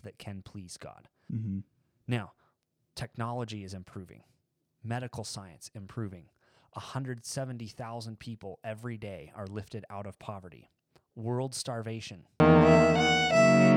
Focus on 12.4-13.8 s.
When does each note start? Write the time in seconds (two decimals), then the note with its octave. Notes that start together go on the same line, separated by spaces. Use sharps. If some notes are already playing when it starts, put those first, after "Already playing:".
Already playing: E2 D#3 A#3
12.63 E5
12.97 F#5
13.32 C#3 F#3 A#3 D#4 E5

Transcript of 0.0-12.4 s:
that can please God. Mm-hmm. Now, technology is improving, medical science improving. 170,000 people every day are lifted out of poverty. World starvation,